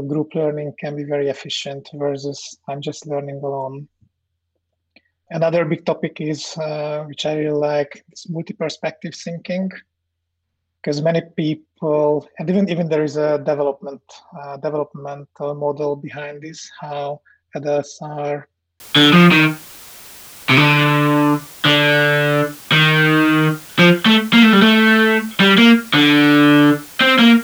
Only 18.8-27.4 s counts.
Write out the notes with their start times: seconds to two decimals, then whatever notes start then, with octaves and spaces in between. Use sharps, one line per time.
18.96 D3
19.13 F3
19.32 D#3
20.49 C3
20.57 D3
21.65 D3
22.72 D#3
23.79 F3
24.06 A3
24.33 A#3
24.43 A3
24.53 G3
24.62 A3
25.40 G3
25.58 A#3
25.94 D3
27.00 C4
27.19 A#3